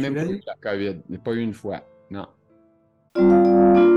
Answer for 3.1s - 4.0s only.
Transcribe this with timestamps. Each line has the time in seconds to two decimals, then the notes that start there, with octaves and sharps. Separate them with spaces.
3.15 G3 C4 F4 D5
3.30 F5
3.45 D5
3.75 A#3 D4 F4